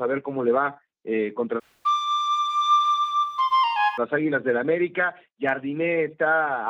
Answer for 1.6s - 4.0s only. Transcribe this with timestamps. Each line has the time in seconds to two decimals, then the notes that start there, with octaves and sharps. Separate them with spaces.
1.85 D6
3.38 C6
3.51 C6
3.64 A#5
3.76 G#5